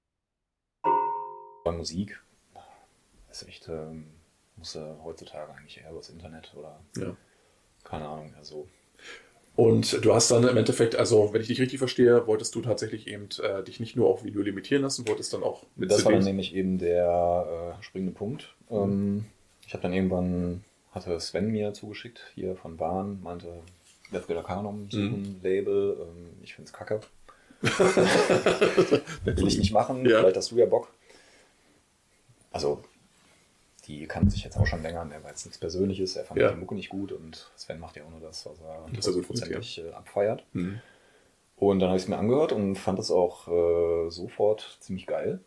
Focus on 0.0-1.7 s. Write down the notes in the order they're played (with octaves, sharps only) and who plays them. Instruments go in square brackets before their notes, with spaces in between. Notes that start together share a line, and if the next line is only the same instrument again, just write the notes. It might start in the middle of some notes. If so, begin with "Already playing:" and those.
[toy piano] F#4 G#4 C5 A#5 B5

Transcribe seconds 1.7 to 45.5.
Aber Musik ist echt... Ähm muss er heutzutage eigentlich eher übers Internet oder ja. keine Ahnung, also. Und du hast dann im Endeffekt, also wenn ich dich richtig verstehe, wolltest du tatsächlich eben äh, dich nicht nur auf Video limitieren lassen, wolltest dann auch mit Das CDs? war dann nämlich eben der äh, springende Punkt. Ähm, ich habe dann irgendwann, hatte Sven mir zugeschickt, hier von Bahn, meinte, Webreader Kanon, suchen, mhm. Label, ähm, ich finde es kacke. Will ich nicht machen, ja. vielleicht hast du ja Bock. Also die kannten sich jetzt auch schon länger, der war jetzt nichts Persönliches, er fand ja. die Mucke nicht gut und Sven macht ja auch nur das, was er hundertprozentig äh, abfeiert. Mhm. Und dann habe ich es mir angehört und fand es auch äh, sofort ziemlich geil.